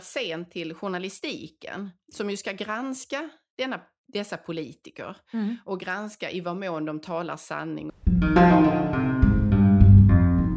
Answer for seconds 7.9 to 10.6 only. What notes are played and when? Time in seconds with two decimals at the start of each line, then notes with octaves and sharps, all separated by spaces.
8.07 F3
8.21 D#3
8.36 F3
8.50 D#3
8.64 D3
8.93 C3
9.22 G#2
9.51 G2
9.81 G2
9.98 G2
10.09 F2
10.38 D#3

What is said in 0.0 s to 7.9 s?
scen till journalistiken, som ju ska granska denna dessa politiker Mm. och granska i vad mån de talar sanning